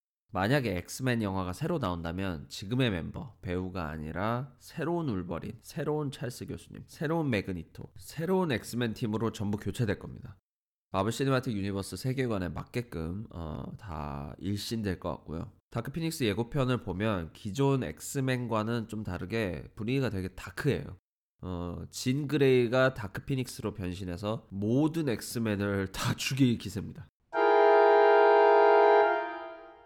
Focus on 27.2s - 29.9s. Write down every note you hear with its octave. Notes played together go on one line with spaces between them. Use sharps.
E4 F4 G#4 A#4 F5 G5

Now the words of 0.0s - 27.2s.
만약에 엑스맨 영화가 새로 나온다면 지금의 멤버, 배우가 아니라 새로운 울버린, 새로운 찰스 교수님, 새로운 매그니토, 새로운 엑스맨 팀으로 전부 교체될 겁니다. 마블 시네마틱 유니버스 세계관에 맞게끔 어, 다 일신될 것 같고요. 다크 피닉스 예고편을 보면 기존 엑스맨과는 좀 다르게 분위기가 되게 다크해요. 어, 진 그레이가 다크 피닉스로 변신해서 모든 엑스맨을 다 죽일 기세입니다.